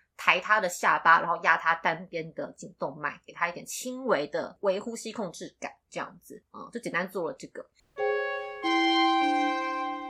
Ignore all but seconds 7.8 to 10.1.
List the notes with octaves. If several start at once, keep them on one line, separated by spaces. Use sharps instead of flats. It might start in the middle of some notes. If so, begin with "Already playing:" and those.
G#4 C5 C#5 G5
E4 G5 C6
D4 C5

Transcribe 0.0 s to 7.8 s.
抬他的下巴，然后压他单边的颈动脉，给他一点轻微的微呼吸控制感，这样子，啊，就简单做了这个。